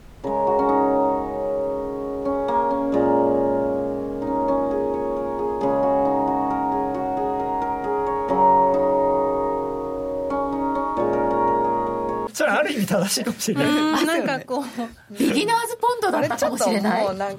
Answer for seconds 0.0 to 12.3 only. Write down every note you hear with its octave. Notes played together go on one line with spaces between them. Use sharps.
C#3 G#3 A#4
F#4
C#4
D#4
C#4
A#3
C#4
A#2 G#3
D#4
C#4
C#4
G#4
C#5
A#4
G#4
C#3 G#3 G#4
F#4
D#4
F#4
A#4
G#4
F#4
G#4
A#4
A#4
G#4
C#5
C#3 F#3 A#4
D#4
C#4
D#4
C#4
A#2 G#3 C#5
A#4
A#4
A#4
G#4
A#4
C#5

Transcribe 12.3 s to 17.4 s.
それある意味正しいかもしれない。うん。なんかこうビギナーズポンドだったかもあれちょっとしれないもうなん。